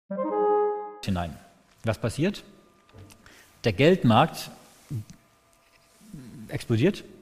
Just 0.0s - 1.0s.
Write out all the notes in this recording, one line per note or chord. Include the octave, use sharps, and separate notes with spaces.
G3
C5
D#4
G#4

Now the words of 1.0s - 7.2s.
hinein. Was passiert? Der Geldmarkt explodiert.